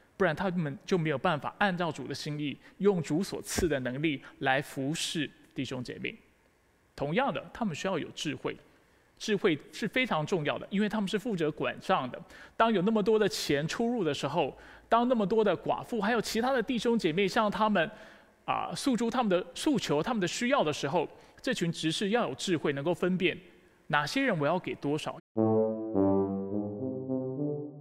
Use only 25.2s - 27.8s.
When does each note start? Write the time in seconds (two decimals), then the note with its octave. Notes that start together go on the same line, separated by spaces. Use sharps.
25.37 A2
25.95 G2
26.52 G#2
26.80 C3
27.09 C3
27.37 D3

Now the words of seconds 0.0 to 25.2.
不然他们就没有办法按照主的心意，用主所赐的能力来服侍弟兄姐妹。同样的，他们需要有智慧，智慧是非常重要的，因为他们是负责管账的。当有那么多的钱出入的时候，当那么多的寡妇还有其他的弟兄姐妹向他们啊诉诸他们的诉求、他们的需要的时候，这群执事要有智慧，能够分辨。哪些人我要给多少？